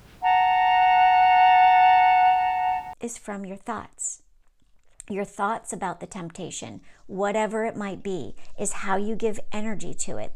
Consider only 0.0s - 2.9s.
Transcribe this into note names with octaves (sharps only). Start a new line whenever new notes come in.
F#5 A5 A#5